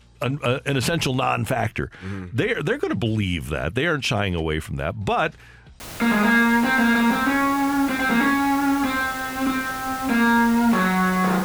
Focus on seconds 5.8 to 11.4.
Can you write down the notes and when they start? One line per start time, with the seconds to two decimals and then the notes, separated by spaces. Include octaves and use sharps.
6.01 A#3
6.11 G#3
6.23 A#3
6.64 C4
6.79 A#3
6.96 A#3
7.11 C4
7.27 C#4
7.89 C4
8.00 C4
8.10 A#3
8.21 C#4
8.84 C4
9.47 C4
10.10 A#3
10.73 F#3
11.24 D#3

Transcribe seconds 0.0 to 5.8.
an, an essential non-factor. Mm-hmm. They're they're going to believe that. They aren't shying away from that, but